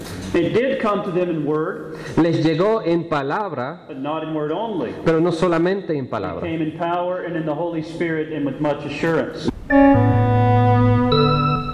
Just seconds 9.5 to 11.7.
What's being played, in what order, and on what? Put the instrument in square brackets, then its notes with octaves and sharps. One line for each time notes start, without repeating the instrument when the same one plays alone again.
[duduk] C#4 [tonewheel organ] D5
[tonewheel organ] A2 [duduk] B3
[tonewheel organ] A2
D3 E6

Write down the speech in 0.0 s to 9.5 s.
It did come to them in word, Les llegó en palabra, but not in word only. pero no solamente en It palabra. came in power and in the Holy Spirit and with much assurance.